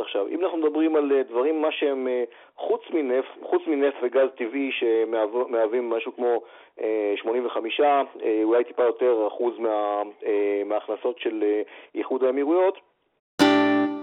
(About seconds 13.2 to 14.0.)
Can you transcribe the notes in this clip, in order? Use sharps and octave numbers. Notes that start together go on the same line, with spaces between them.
A2 D4 G4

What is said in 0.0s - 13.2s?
עכשיו, אם אנחנו מדברים על דברים, מה שהם חוץ מנפט, חוץ מנפט וגז טבעי שמהווים משהו כמו 85, אה, אה, אולי טיפה יותר אחוז מה, אה, מההכנסות של איחוד האמירויות,